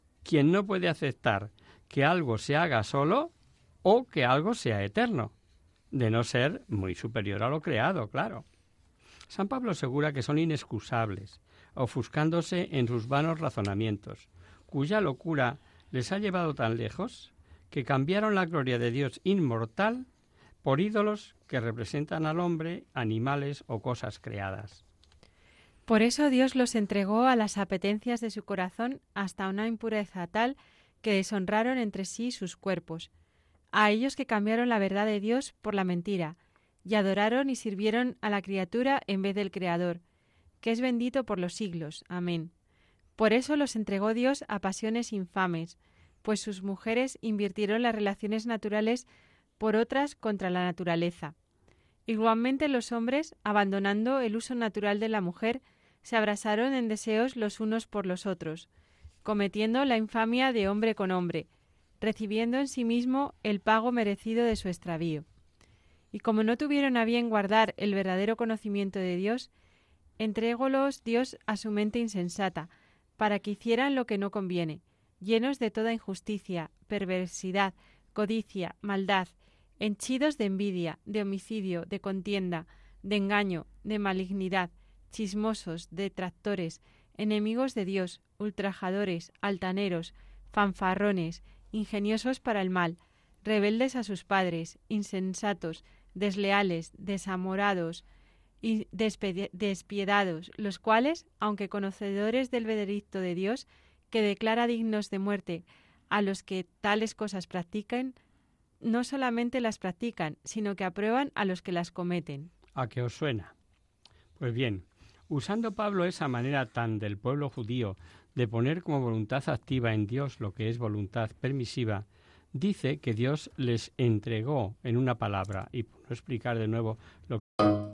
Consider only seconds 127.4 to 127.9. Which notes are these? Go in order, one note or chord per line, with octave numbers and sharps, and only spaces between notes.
G#2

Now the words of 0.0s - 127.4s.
quien no puede aceptar que algo se haga solo o que algo sea eterno, de no ser muy superior a lo creado, claro. San Pablo asegura que son inexcusables, ofuscándose en sus vanos razonamientos, cuya locura les ha llevado tan lejos que cambiaron la gloria de Dios inmortal por ídolos que representan al hombre, animales o cosas creadas. Por eso Dios los entregó a las apetencias de su corazón hasta una impureza tal que deshonraron entre sí sus cuerpos, a ellos que cambiaron la verdad de Dios por la mentira, y adoraron y sirvieron a la criatura en vez del Creador, que es bendito por los siglos. Amén. Por eso los entregó Dios a pasiones infames, pues sus mujeres invirtieron las relaciones naturales por otras contra la naturaleza. Igualmente los hombres, abandonando el uso natural de la mujer, se abrasaron en deseos los unos por los otros, cometiendo la infamia de hombre con hombre, recibiendo en sí mismo el pago merecido de su extravío. Y como no tuvieron a bien guardar el verdadero conocimiento de Dios, entrególos Dios a su mente insensata, para que hicieran lo que no conviene, llenos de toda injusticia, perversidad, codicia, maldad, henchidos de envidia, de homicidio, de contienda, de engaño, de malignidad, chismosos, detractores, enemigos de Dios, ultrajadores, altaneros, fanfarrones, ingeniosos para el mal, rebeldes a sus padres, insensatos, desleales, desamorados y despiedados, los cuales, aunque conocedores del veredicto de Dios, que declara dignos de muerte a los que tales cosas practican, no solamente las practican, sino que aprueban a los que las cometen. ¿A qué os suena? Pues bien, usando Pablo esa manera tan del pueblo judío de poner como voluntad activa en Dios lo que es voluntad permisiva, dice que Dios les entregó en una palabra, y por no explicar de nuevo lo